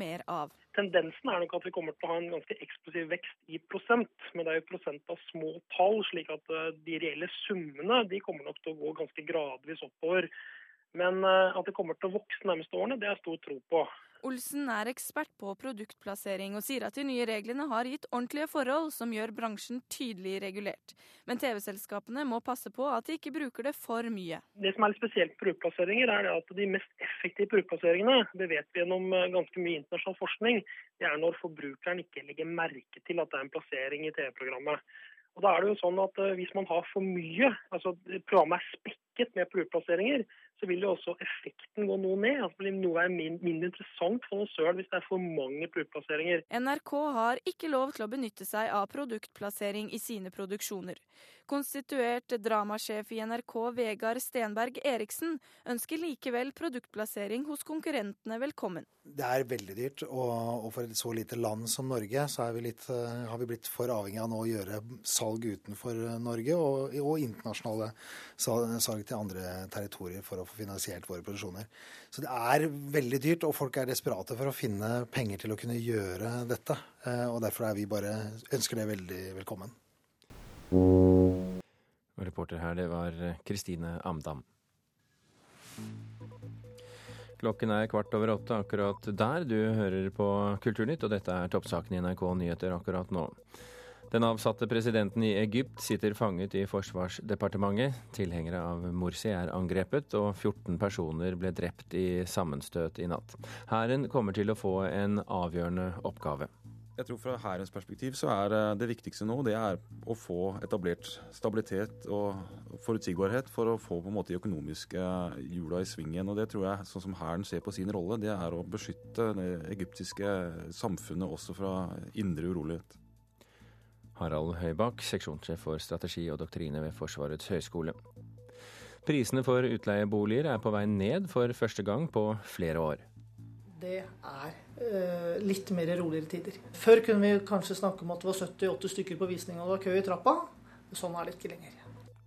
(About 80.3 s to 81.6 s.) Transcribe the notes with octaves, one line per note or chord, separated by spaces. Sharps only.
F#2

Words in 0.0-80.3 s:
mer av. Tendensen er nok at vi kommer til å ha en ganske eksplosiv vekst i prosent, men det er jo prosent av små tall, slik at eh, de reelle summene de kommer nok til å gå ganske gradvis oppover. Men eh, at det kommer til å vokse nærmeste årene, det er stor tro på. Olsen er ekspert på produktplassering og sier at de nye reglene har gitt ordentlige forhold som gjør bransjen tydelig regulert. Men TV-selskapene må passe på at de ikke bruker det for mye. Det som er litt spesielt med produktplasseringer, er at de mest effektive produktplasseringene, det vet vi gjennom eh, ganske mye internasjonal forskning, det er når forbrukeren ikke legger merke til at det er en plassering i TV-programmet. Og da er det jo sånn at eh, Hvis man har for mye, altså programmet er spekket med produktplasseringer, så vil jo også effekten gå noe ned. Altså, det blir noe er mindre interessant for noe søl hvis det er for mange produktplasseringer. NRK har ikke lov til å benytte seg av produktplassering i sine produksjoner. Konstituert dramasjef i NRK Vegard Stenberg Eriksen ønsker likevel produktplassering hos konkurrentene velkommen. Det er veldig dyrt, og, for et så lite land som Norge, så vi litt, eh, har vi blitt for avhengig av nå å gjøre salg utenfor Norge og, og internasjonale salg til andre territorier for å få finansiert våre produksjoner. Så det er veldig dyrt, og folk er desperate for å finne penger til å kunne gjøre dette. Eh, og derfor er vi bare ønsker det veldig velkommen.